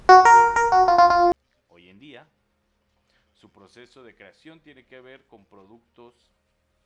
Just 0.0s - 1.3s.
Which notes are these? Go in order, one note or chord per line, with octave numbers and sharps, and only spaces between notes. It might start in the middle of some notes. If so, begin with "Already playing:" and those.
F#4
A#4
A#4
F#4
F4
F4
F4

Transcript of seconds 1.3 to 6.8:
hoy en día, su proceso de creación tiene que ver con productos